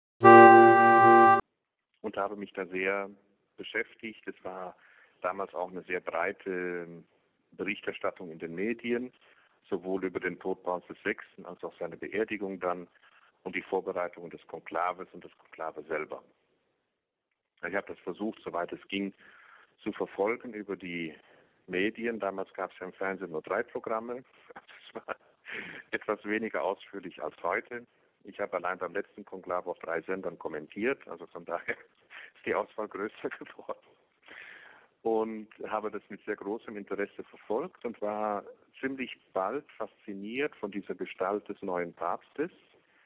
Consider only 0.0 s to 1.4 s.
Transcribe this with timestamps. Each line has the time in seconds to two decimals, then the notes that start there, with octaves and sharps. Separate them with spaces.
0.23 A#2 G4
0.50 A#2
0.76 A#2
1.02 A#2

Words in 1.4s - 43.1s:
und habe mich da sehr beschäftigt. Es war damals auch eine sehr breite Berichterstattung in den Medien, sowohl über den Tod Pauls VI. als auch seine Beerdigung dann und die Vorbereitungen des Konklaves und des Konklave selber. Ich habe das versucht, soweit es ging, zu verfolgen über die Medien. Damals gab es ja im Fernsehen nur drei Programme. Das war etwas weniger ausführlich als heute. Ich habe allein beim letzten Konklave auf drei Sendern kommentiert, also von daher ist die Auswahl größer geworden. Und habe das mit sehr großem Interesse verfolgt und war ziemlich bald fasziniert von dieser Gestalt des neuen Papstes,